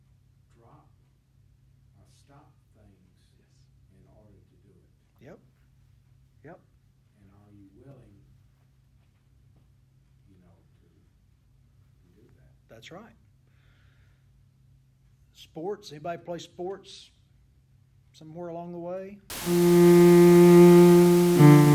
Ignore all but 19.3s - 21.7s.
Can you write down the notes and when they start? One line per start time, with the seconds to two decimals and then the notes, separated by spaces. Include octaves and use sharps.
19.46 F3
21.36 D3